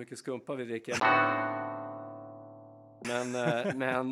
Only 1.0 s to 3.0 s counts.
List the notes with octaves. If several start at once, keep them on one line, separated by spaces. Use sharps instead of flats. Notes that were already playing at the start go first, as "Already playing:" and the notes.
A2 D3 B3 C4 D#4 F#4